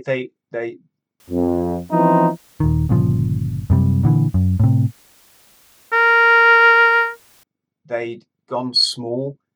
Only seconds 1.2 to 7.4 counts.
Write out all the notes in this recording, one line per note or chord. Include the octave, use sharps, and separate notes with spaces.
F2
E3 F3 B3 C4 D#4 E4
D#1 D#3
G1 A#2 C#3 F3
F#2 C3 G3
A#2 D3 E3
F#2
A2 C3
A#4